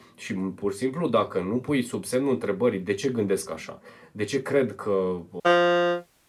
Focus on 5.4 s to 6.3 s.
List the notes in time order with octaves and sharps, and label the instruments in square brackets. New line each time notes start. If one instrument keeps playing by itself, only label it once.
[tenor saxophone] F3